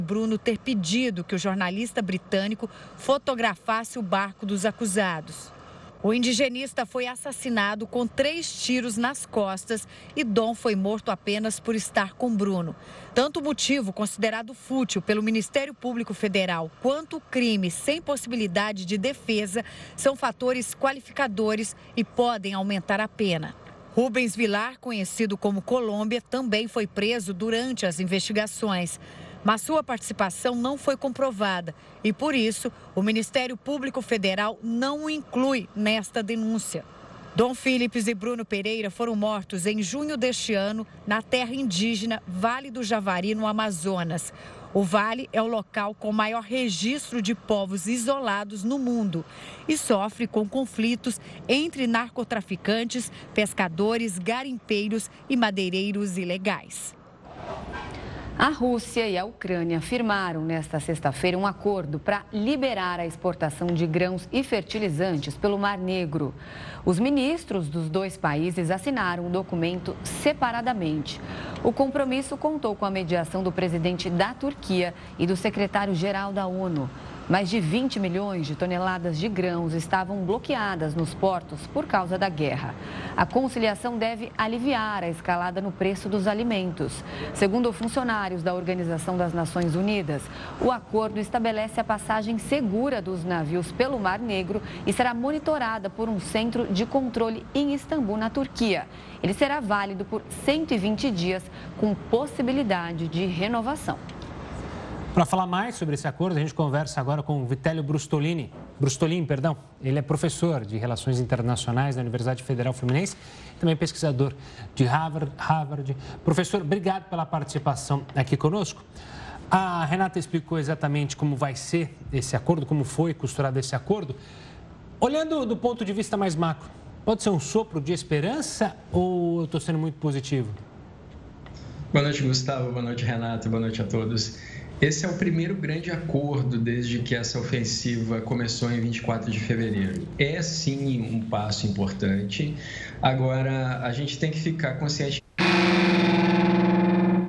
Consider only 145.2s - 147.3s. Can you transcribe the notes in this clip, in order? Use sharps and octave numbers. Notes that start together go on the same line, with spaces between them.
F#3 E4 F4